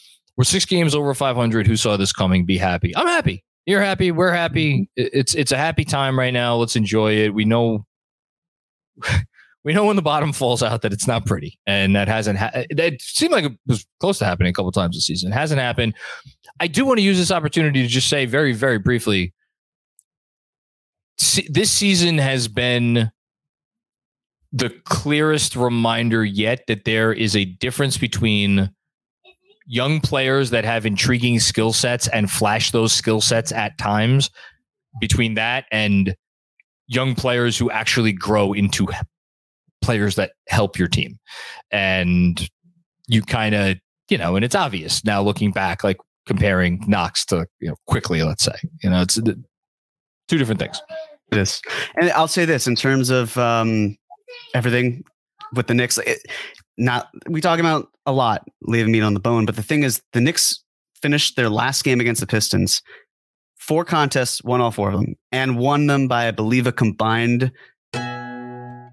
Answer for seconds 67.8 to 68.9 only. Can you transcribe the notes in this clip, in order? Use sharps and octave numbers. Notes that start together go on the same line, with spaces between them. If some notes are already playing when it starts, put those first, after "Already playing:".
B2 F#4 E5 G#5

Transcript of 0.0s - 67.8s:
We're six games over 500. Who saw this coming? Be happy. I'm happy. You're happy. We're happy. It's it's a happy time right now. Let's enjoy it. We know we know when the bottom falls out that it's not pretty, and that hasn't. Ha- that seemed like it was close to happening a couple times this season. It hasn't happened. I do want to use this opportunity to just say very very briefly. This season has been the clearest reminder yet that there is a difference between young players that have intriguing skill sets and flash those skill sets at times between that and young players who actually grow into players that help your team. And you kind of, you know, and it's obvious now looking back, like comparing Knox to, you know, Quickley, let's say, you know, it's two different things. It is. And I'll say this in terms of um, everything with the Knicks, it, not we talk about a lot leaving meat on the bone, but the thing is, the Knicks finished their last game against the Pistons, four contests, won all four of them, and won them by I believe a combined